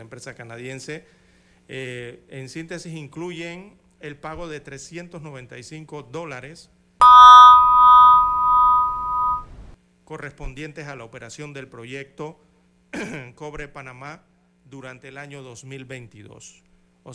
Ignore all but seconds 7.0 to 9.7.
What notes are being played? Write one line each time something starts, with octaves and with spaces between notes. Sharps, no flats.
B5 D#6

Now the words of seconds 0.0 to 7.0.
la empresa canadiense. Eh, en síntesis incluyen el pago de 395 dólares